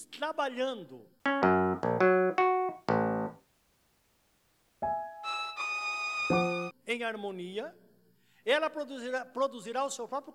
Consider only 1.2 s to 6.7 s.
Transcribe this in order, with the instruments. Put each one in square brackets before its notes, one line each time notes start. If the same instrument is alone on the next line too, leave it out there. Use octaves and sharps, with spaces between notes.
[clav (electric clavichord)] C#4
F#2
A#1
F#3
F#4
A1
[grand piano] E5 G#5
[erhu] E6
D#6
[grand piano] F3 F#5 D6